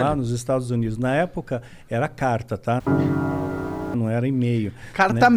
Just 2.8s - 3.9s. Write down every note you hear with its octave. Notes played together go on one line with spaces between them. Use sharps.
G#1 F#2 C#3